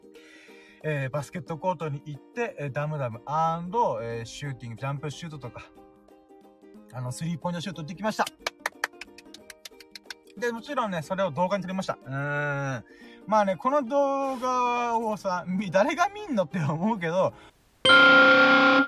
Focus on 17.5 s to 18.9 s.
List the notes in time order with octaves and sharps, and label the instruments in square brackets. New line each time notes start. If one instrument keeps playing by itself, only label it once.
[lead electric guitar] C#4 C5 [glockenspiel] F6 G7